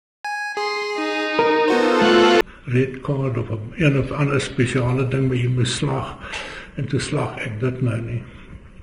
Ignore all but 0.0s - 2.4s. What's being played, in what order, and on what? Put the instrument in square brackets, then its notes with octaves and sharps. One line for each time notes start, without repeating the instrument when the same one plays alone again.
[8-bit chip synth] G#5
[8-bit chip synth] G#4 [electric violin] C6
[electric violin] D#4
[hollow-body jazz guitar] A#4
[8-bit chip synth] B3 F#4 C5 [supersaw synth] F4 A4
[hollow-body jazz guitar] A3 [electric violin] F#6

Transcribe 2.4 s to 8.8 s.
red card of 'n een of ander spesiale ding wat jy moet slag en toe slag ek dit nou nie.